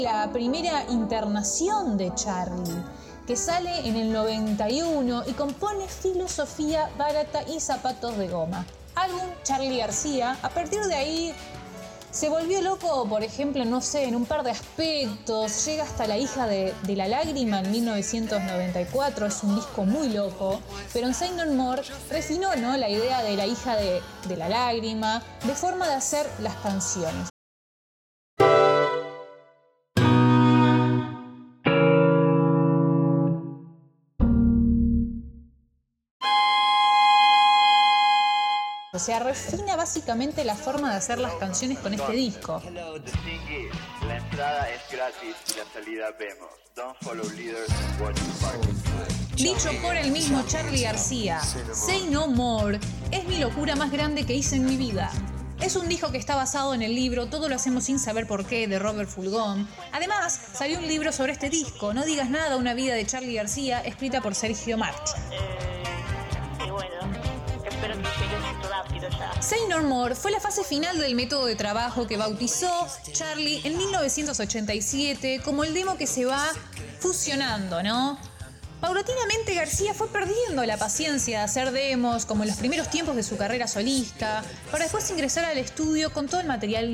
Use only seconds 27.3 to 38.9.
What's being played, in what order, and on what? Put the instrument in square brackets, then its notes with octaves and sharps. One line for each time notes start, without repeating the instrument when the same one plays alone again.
[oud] D3 G4 [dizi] B4 [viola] E5
[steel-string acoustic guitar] B2 [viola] B3 D#4
[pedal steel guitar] C#3 E3 A#4 C#5 E6
[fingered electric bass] D1 C2 A#3
[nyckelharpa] G#5 C6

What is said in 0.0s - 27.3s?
la primera internación de Charlie, que sale en el 91 y compone Filosofía Barata y Zapatos de Goma. Álbum Charlie García, a partir de ahí Se volvió loco, por ejemplo, no sé, en un par de aspectos. Llega hasta La hija de, la lágrima en 1994, es un disco muy loco. Pero en Say No More refinó ¿no? la idea de la hija de, la lágrima, de forma de hacer las canciones.